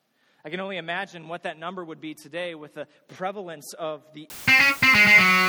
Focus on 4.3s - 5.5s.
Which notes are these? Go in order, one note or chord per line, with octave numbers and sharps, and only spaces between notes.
C4
C#4
C4
G#3
G#3
F#3